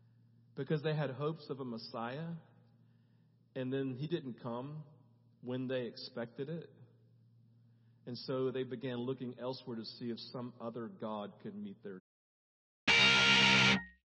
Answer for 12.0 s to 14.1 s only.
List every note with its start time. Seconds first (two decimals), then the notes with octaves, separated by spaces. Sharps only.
12.88 C2 A#4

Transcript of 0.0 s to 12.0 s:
Because they had hopes of a Messiah, and then he didn't come when they expected it. And so they began looking elsewhere to see if some other God could meet their